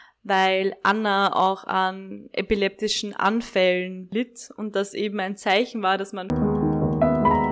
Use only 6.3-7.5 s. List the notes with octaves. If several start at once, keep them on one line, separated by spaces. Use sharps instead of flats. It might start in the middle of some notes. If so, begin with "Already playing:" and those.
Already playing: D#2 D#3 B3
G#3
D#3
D#2
B3 E5
G#3 B5
A#5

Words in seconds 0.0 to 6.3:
weil Anna auch an epileptischen Anfällen litt und das eben ein Zeichen war, dass man